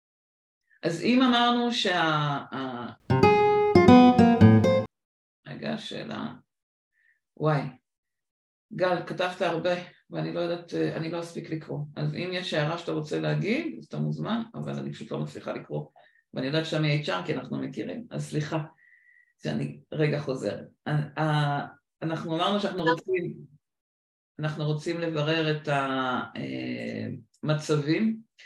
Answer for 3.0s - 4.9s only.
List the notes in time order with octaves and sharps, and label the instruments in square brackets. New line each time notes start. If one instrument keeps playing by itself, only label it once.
[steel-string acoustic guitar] C3
G#4
F4
B3
A#3
A2
C5